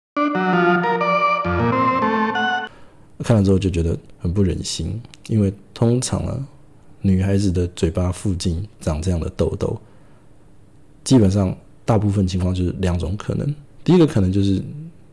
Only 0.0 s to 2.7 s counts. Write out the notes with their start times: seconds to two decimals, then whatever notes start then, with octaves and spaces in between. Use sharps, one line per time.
0.17 D4
0.35 F#3
0.53 F3
0.84 A#4
1.01 D5
1.45 F2
1.59 A#2
1.72 C4
2.02 A3
2.35 F#5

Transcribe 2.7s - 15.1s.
看了之后就觉得很不忍心，因为通常啊，女孩子的嘴巴附近长这样的痘痘，基本上大部分情况就是两种可能。第一个可能就是